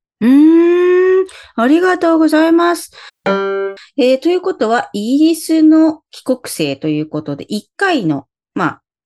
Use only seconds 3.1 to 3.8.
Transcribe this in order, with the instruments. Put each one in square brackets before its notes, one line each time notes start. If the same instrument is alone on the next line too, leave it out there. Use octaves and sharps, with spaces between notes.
[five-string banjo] G3